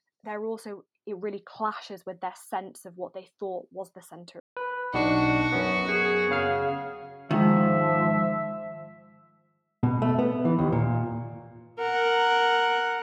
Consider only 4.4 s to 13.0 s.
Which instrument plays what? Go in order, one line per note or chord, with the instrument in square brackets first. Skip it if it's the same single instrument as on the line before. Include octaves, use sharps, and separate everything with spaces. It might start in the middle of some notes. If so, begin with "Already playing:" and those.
[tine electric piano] B4
[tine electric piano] B1 D4 [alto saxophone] D#4 [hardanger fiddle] F#4
[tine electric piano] F#2 B3 [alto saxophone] C#4
[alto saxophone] G#4
[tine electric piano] C#3 F5 F6
[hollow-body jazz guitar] G#2 D#3 [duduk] F3 [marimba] G#3 F4 [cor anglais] E5
[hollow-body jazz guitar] B2
A3
B3
E3
D#2
A#2
[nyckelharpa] A#4 F#5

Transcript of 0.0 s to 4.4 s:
they're also it really clashes with their sense of what they thought was the center